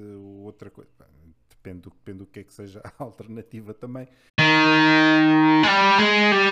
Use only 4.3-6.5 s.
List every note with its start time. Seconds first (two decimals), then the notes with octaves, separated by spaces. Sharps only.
4.39 D#3
5.63 G#3
5.67 G3
5.98 G#3
6.32 G3